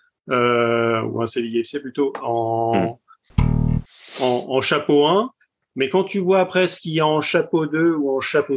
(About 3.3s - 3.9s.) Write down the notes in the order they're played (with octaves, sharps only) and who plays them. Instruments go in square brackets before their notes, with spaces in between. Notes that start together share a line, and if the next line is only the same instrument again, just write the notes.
[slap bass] D#1